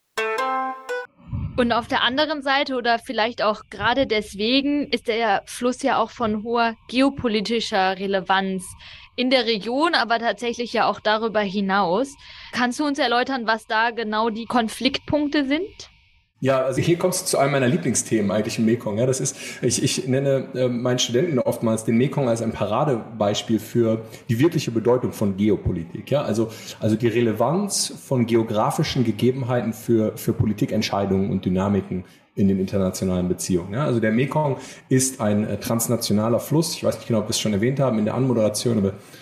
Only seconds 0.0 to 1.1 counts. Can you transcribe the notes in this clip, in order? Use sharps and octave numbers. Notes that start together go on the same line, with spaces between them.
A3
C4
B4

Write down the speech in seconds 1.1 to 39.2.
Und auf der anderen Seite oder vielleicht auch gerade deswegen ist der Fluss ja auch von hoher geopolitischer Relevanz in der Region, aber tatsächlich ja auch darüber hinaus. Kannst du uns erläutern, was da genau die Konfliktpunkte sind? Ja, also hier kommst du zu einem meiner Lieblingsthemen eigentlich im Mekong. Ja, das ist, ich, ich nenne äh, meinen Studenten oftmals den Mekong als ein Paradebeispiel für die wirkliche Bedeutung von Geopolitik. Ja, also, also die Relevanz von geografischen Gegebenheiten für, für Politikentscheidungen und Dynamiken in den internationalen Beziehungen. Ja, also der Mekong ist ein äh, transnationaler Fluss. Ich weiß nicht genau, ob wir es schon erwähnt haben in der Anmoderation, aber er